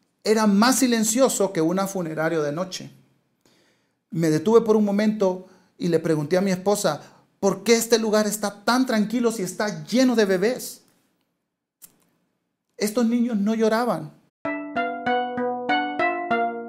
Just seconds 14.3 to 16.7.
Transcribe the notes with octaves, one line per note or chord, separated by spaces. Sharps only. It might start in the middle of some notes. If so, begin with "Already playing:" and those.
D4 E5
B3 F5
B3 F#5
B3
D4 F#5
F4 E5
A#3 F5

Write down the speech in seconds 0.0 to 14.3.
era más silencioso que una funerario de noche. Me detuve por un momento y le pregunté a mi esposa, ¿por qué este lugar está tan tranquilo si está lleno de bebés? Estos niños no lloraban